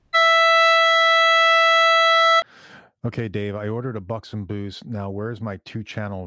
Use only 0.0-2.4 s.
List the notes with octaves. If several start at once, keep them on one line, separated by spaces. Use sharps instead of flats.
E5 E6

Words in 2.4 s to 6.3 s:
Okay, Dave, I ordered a Buxom boost. Now, where's my two channel